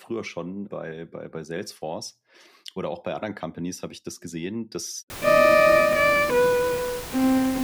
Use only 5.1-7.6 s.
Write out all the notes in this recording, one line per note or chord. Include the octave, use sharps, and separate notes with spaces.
D5 D#5
D5
B4
C4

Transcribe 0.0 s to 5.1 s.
früher schon bei, bei, bei Salesforce oder auch bei anderen Companies habe ich das gesehen, dass